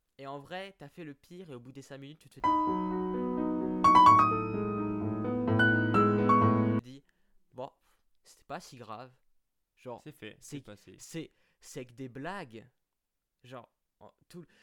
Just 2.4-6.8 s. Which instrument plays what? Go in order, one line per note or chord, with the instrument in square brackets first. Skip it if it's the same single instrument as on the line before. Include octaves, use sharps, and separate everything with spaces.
[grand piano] D#4 [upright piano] B5
[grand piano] F#3
F#4
B3
D#4
F#3
[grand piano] D#4 [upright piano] C#6
[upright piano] B5
[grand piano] A2 [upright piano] C#6
[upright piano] D#6
[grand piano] A4
G#3
D#4
A2
B3
A2
[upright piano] F#6
[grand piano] D#4
[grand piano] G#3 [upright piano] E6
[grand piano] B3
[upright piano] C#6
[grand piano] A2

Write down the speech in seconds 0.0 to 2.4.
Et en vrai, t'as fait le pire et au bout des 5 minutes, tu te